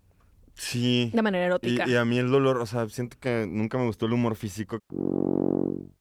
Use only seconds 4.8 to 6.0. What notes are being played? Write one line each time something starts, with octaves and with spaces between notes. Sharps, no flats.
F#1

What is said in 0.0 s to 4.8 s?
Sí. De manera erótica. y a mí el dolor, o sea, siento que nunca me gustó el humor físico,